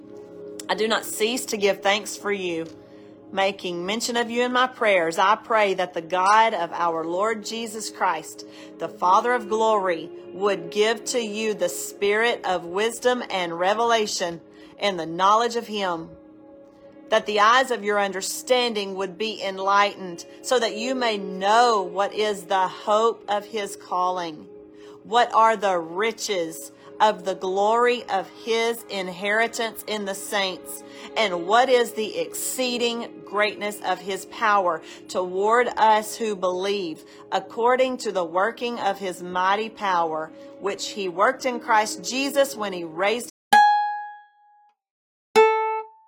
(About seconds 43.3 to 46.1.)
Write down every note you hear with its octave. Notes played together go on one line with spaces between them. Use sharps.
G#5
A4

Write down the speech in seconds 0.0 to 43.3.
I do not cease to give thanks for you, making mention of you in my prayers. I pray that the God of our Lord Jesus Christ, the Father of glory, would give to you the spirit of wisdom and revelation and the knowledge of him that the eyes of your understanding would be enlightened so that you may know what is the hope of his calling. What are the riches of the glory of his inheritance in the saints? And what is the exceeding greatness of his power toward us who believe, according to the working of his mighty power, which he worked in Christ Jesus when he raised